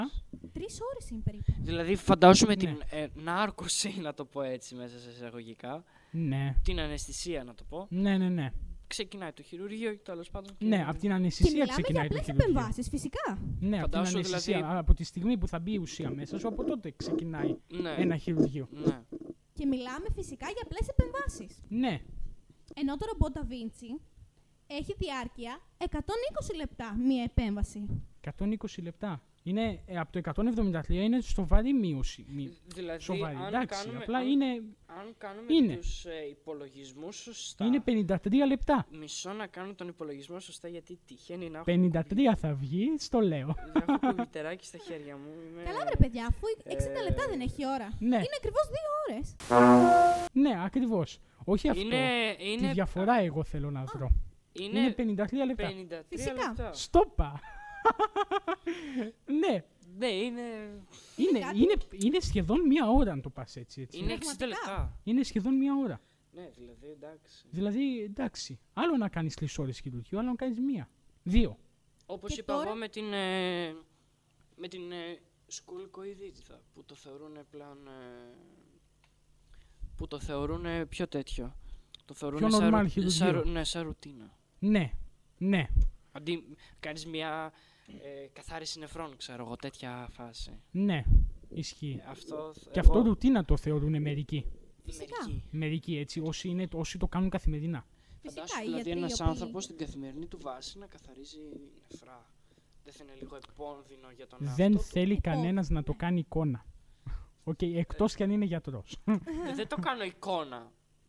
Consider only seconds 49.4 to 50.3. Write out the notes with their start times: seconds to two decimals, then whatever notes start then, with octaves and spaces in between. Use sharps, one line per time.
49.50 B2
49.80 F4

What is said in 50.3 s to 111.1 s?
Ναι, ακριβώς. Όχι αυτό. Είναι, Τη είναι, διαφορά εγώ θέλω να βρω. είναι, Είναι 53 λεπτά. 53 Φυσικά. λεπτά. Στόπα. ναι, Ναι, είναι, είναι, κάτι- είναι, είναι σχεδόν μία ώρα αν το πας έτσι. έτσι. είναι 60 Πραγματικά. λεπτά. Είναι σχεδόν μία ώρα. Ναι, δηλαδή, εντάξει. Δηλαδή, εντάξει. Άλλο να κάνεις τρεις ώρες χειρουργείο, άλλο να κάνεις μία. Δύο. Όπως Και είπα τώρα- εγώ με την, ε, με την ε, σκουλικοειδίτιδα που το θεωρούν πλέον ε, που το θεωρούν πιο τέτοιο. Το θεωρούν Πιο σαν, normal ρουτ- χειρουργείο. σαν, ρο- ναι, σαν ρουτίνα. Ναι, ναι. Αντί κάνεις μια ε, καθάριση νεφρών, ξέρω εγώ, τέτοια φάση. Ναι, ισχύει. Αυτό, Και αυτό ρουτίνα το θεωρούν μερικοί. Φυσικά. Μερικοί. Μερικοί έτσι, όσοι, είναι, όσοι το κάνουν καθημερινά. Φυσικά Φαντάσου οι δηλαδή γιατροί οι ένας οποίοι- άνθρωπος στην καθημερινή του βάση να καθαρίζει νεφρά. Δεν θα είναι λίγο επώνδυνο για τον Δεν εαυτό του. θέλει Λοιπόν, κανένας να το ναι. κάνει εικόνα. Οκ, εκτός κι αν είναι γιατρός. Ε, δεν το κάνω εικόνα.